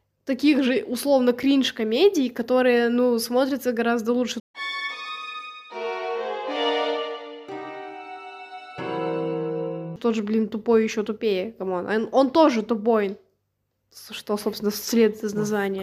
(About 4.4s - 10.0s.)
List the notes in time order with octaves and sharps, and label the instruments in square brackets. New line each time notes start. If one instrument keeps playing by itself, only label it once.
[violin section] C#6 A6
D#6
A3 F#4 A#4
G#4 C5
D4 A#4 D5 D#5 F5 F#5
[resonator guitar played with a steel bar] D#4 G4 [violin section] F#5 E6
[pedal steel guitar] E3 [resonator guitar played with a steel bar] F#3 G3 C4 [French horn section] A#4 C5